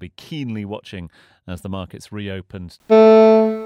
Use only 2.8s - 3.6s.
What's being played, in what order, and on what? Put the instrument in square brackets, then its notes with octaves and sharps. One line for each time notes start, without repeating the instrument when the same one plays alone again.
[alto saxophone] A3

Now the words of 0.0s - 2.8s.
be keenly watching as the markets reopened